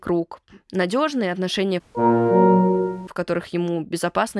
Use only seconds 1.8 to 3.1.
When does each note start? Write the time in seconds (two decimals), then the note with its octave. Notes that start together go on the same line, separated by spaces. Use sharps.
1.97 A#2 A#4
2.30 F#3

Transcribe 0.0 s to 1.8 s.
круг, надежные отношения,